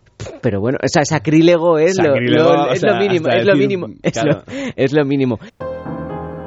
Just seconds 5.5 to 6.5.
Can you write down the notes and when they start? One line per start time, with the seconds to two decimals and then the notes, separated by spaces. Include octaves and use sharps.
5.60 E1 C5
5.85 D#2 C#3 E3
6.09 E1 G#4